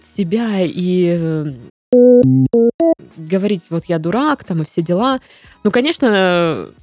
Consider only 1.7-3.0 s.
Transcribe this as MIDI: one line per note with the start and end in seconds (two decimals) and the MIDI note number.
1.93 2.22 59
2.23 2.46 48
2.53 2.69 58
2.80 2.92 64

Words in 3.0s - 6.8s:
говорить, вот я дурак, там, и все дела. Ну, конечно,